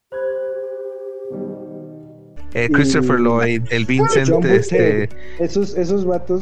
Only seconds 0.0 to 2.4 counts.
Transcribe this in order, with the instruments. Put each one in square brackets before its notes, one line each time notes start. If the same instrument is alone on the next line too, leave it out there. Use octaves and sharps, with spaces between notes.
[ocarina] G4 [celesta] C5 [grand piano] B5 F#6 G#6
[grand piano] B2 D#3 G3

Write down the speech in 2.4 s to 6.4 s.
eh, y- Christopher Lloyd, el Vincent, John este Esos, esos vatos.